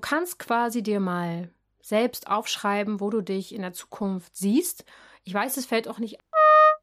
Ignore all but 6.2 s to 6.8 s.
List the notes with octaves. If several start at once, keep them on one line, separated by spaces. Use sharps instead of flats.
D#5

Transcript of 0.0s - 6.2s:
kannst quasi dir mal selbst aufschreiben, wo du dich in der Zukunft siehst. Ich weiß, es fällt auch nicht